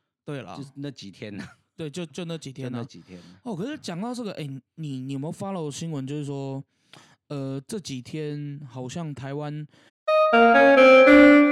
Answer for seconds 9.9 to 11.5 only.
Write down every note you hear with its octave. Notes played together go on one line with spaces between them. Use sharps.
D#5
A#3
C#4
C4
D4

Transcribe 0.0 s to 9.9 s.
对了就，是那几天呐、对，就就那几天呢、那几天、啊。哦，可是讲到这个，哎、你你有没有 follow 新闻？就是说，呃，这几天好像台湾